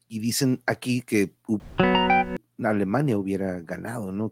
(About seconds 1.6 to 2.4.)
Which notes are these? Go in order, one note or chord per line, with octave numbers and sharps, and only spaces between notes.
F#3 B3
A#5
G5